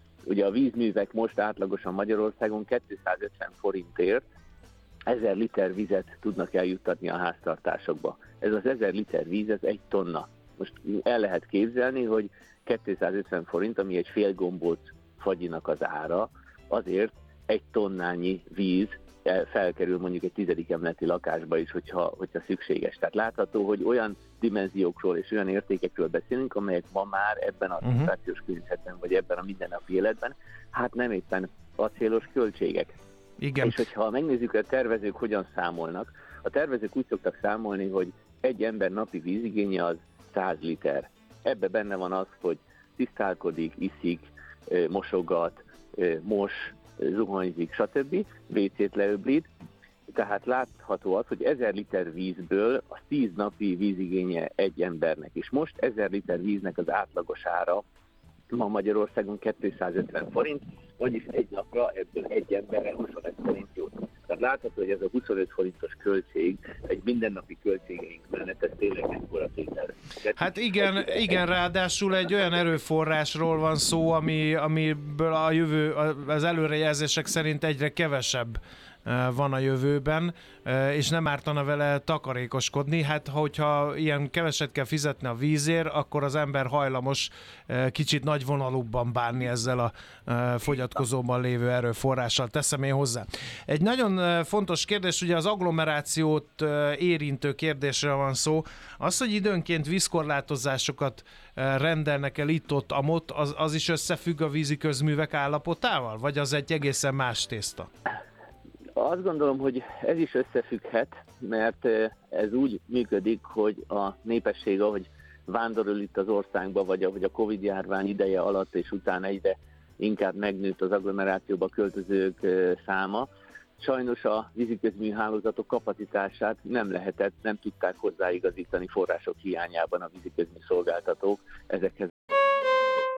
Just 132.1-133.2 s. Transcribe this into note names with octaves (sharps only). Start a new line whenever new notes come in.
C#5
C5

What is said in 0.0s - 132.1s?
Ugye a vízművek most átlagosan Magyarországon 250 forintért 1000 liter vizet tudnak eljuttatni a háztartásokba. Ez az 1000 liter víz, ez egy tonna. Most el lehet képzelni, hogy 250 forint, ami egy fél gombóc fagyinak az ára, azért egy tonnányi víz felkerül mondjuk egy tizedik emeleti lakásba is, hogyha, hogyha szükséges. Tehát látható, hogy olyan dimenziókról és olyan értékekről beszélünk, amelyek ma már ebben a szituációs uh-huh. környezetben, vagy ebben a mindennapi életben, hát nem éppen acélos költségek. Igen. És hogyha megnézzük, a tervezők hogyan számolnak, a tervezők úgy szoktak számolni, hogy egy ember napi vízigénye az 100 liter. Ebbe benne van az, hogy tisztálkodik, iszik, mosogat, mos, zuhanyzik, stb. WC-t leöblít, tehát látható az, hogy 1000 liter vízből a 10 napi vízigénye egy embernek is. Most 1000 liter víznek az átlagos ára ma Magyarországon 250 forint, vagyis egy napra ebből egy emberre 25 forint jut. Tehát látható, hogy ez a 25 forintos költség egy mindennapi költségeink mellett, ez tényleg ekkora tétel. Hát igen, igen, ráadásul egy olyan erőforrásról van szó, ami, amiből a jövő, az előrejelzések szerint egyre kevesebb van a jövőben, és nem ártana vele takarékoskodni. Hát, hogyha ilyen keveset kell fizetni a vízért, akkor az ember hajlamos kicsit nagyvonalúbban bánni ezzel a fogyatkozóban lévő erőforrással. Teszem én hozzá. Egy nagyon fontos kérdés, ugye az agglomerációt érintő kérdésre van szó. Az, hogy időnként vízkorlátozásokat rendelnek el itt-ott, amott, az, az is összefügg a vízi közművek állapotával? Vagy az egy egészen más tészta? Azt gondolom, hogy ez is összefügghet, mert ez úgy működik, hogy a népesség, ahogy vándorol itt az országba, vagy ahogy a Covid járvány ideje alatt és után egyre inkább megnőtt az agglomerációba költözők száma, sajnos a víziközműhálózatok kapacitását nem lehetett, nem tudták hozzáigazítani források hiányában a víziközmű szolgáltatók ezekhez